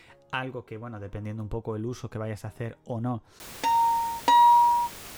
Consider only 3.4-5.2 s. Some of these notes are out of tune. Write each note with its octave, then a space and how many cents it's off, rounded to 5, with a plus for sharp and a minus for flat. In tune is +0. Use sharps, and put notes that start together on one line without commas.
A#5 -10
A#5 +40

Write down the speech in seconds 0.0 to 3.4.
Algo que, bueno, dependiendo un poco el uso que vayas a hacer o no